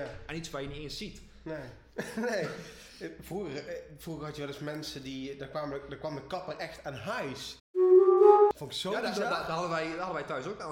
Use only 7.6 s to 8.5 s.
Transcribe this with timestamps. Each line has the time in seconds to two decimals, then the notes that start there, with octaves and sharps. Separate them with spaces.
7.75 F#4
7.96 G4
8.19 G#4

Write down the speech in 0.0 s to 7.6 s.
En iets waar je niet eens ziet. nee. nee. Eh, Vroeger, vroeger had je wel eens mensen die, daar, kwamen, daar kwam de kapper echt aan huis.